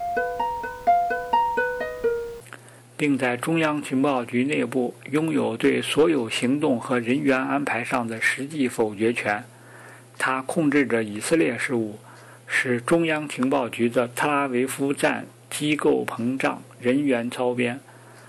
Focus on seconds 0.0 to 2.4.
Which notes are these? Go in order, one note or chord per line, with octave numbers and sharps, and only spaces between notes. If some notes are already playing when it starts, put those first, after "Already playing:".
Already playing: F5
B4
A#5
B4
F5
B4
A#5
B4
D#5
A#4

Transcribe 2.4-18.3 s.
并在中央情报局内部拥有对所有行动和人员安排上的实际否决权。他控制着以色列事务，使中央情报局的特拉维夫站机构膨胀，人员超编。